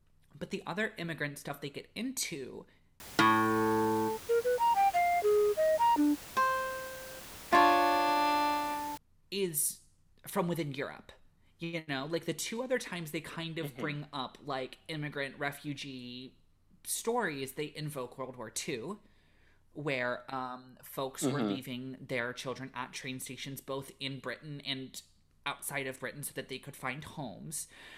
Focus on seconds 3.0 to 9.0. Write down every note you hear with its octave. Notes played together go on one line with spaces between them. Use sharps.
A2
A#4
B4
A#5
G5
F5
G#4
D#5
A#5
D4
C5
D4 F4 C#5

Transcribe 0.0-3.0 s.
but the other immigrant stuff they get into